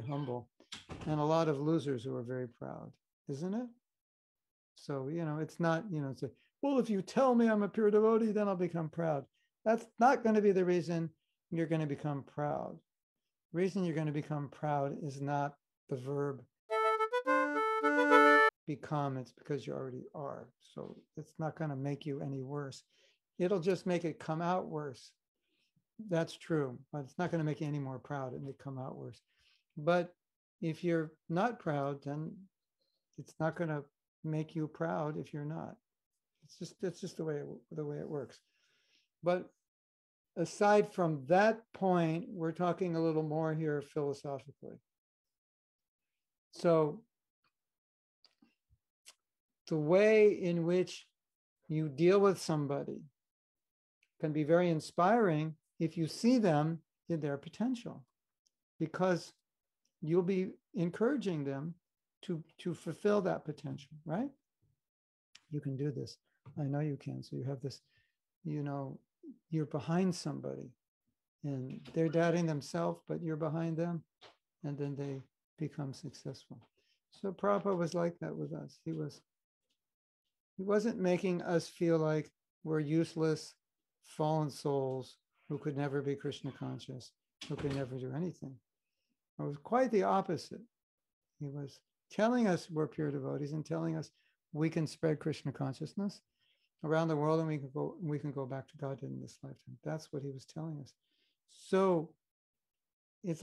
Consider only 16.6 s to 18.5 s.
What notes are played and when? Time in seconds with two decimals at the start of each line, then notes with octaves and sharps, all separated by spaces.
16.71 A4 E5
16.84 E5
16.99 A4
17.13 B4
17.27 D4 C5
17.55 A4
17.83 D4 A4
17.97 B4
18.11 A4 B4
18.25 D5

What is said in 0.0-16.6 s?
humble and a lot of losers who are very proud, isn't it? So, you know, it's not, you know, a, well, if you tell me I'm a pure devotee, then I'll become proud. That's not going to be the reason you're going to become proud. Reason you're going to become proud is not the verb